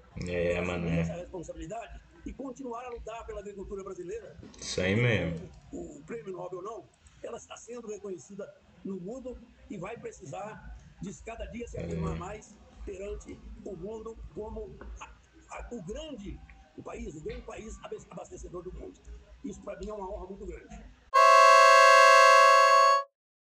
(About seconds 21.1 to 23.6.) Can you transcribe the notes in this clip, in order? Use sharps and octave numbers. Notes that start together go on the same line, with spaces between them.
C5 C#5 E5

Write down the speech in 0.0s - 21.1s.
é, é mano, essa responsabilidade e continuar a lutar pela agricultura brasileira. Isso aí mesmo. O, o prêmio Nobel não, ela está sendo reconhecida no mundo e vai precisar de cada dia se afirmar é. mais perante o mundo como a, a, o grande o país, o grande país abastecedor do mundo. Isso para mim é uma honra muito grande.